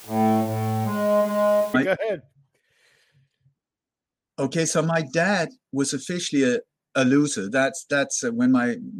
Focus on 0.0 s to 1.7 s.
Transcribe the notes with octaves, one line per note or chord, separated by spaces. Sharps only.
A2
A2
G#3
G#3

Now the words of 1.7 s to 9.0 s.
My, go ahead. Okay, so my dad was officially a, a loser. That's that's uh, when my